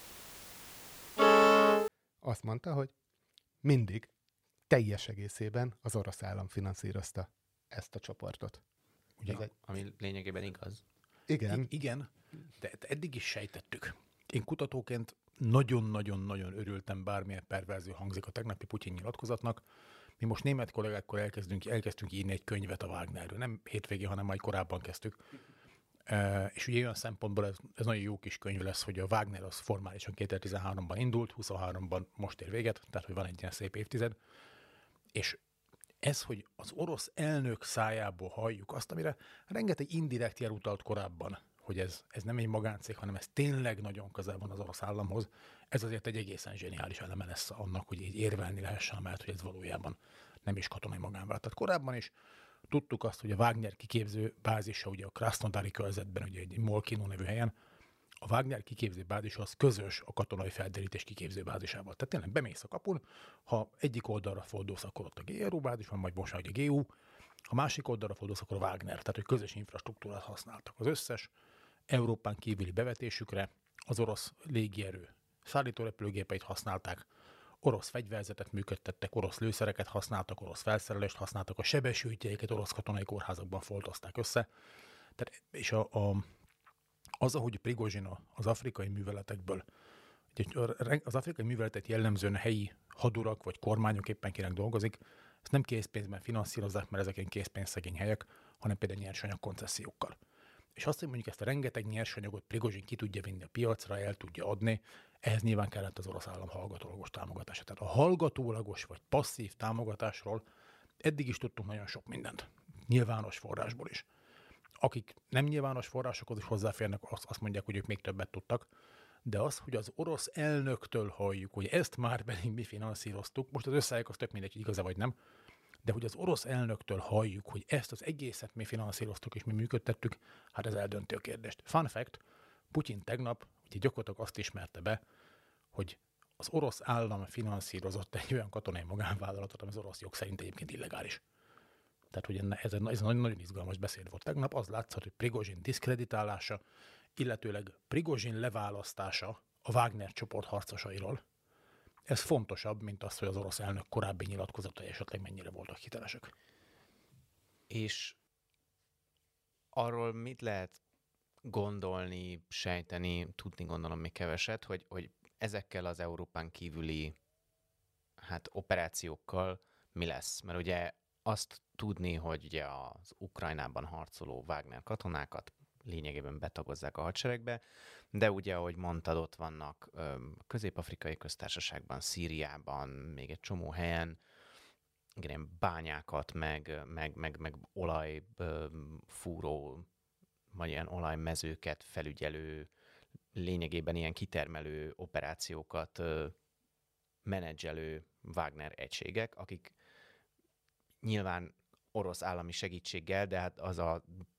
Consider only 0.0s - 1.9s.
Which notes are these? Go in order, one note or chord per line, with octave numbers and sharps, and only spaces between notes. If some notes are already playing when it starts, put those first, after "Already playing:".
G#3 C#4 G#4 A4